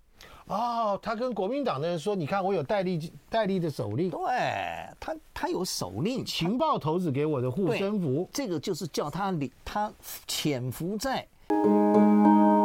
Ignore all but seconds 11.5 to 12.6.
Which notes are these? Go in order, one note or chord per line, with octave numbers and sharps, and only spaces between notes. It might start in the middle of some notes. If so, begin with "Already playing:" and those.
Already playing: D#4 G#4
G#3
G#3
D#4